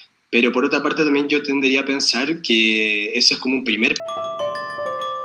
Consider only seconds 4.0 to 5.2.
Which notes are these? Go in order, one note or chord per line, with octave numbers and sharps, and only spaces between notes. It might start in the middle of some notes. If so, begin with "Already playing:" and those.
Already playing: E5
D6
E5
D6
D5 C6
A6
A6
D5
C5 D6
D6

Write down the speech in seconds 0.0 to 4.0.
Pero por otra parte también yo tendría a pensar que ese es como un primer